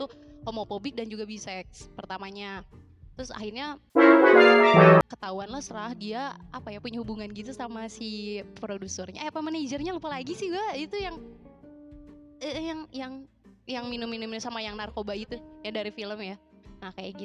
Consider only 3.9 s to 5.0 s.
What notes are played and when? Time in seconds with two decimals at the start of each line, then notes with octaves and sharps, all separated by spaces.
3.95 C#4 E4 F4 A#4 C5 C#5
4.20 F#4 G#4 B4 C5
4.33 A#3 G#4 D5 F5 C7
4.59 E5 A#5 D6
4.74 E3 F#3 G4 A4 C#5 D#5